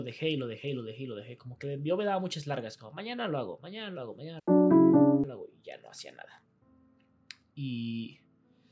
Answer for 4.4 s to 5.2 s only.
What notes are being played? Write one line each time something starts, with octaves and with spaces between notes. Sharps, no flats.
F#3 D4
C#3 E4
C#3 D4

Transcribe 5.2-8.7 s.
lo hago. Y ya no hacía nada. Y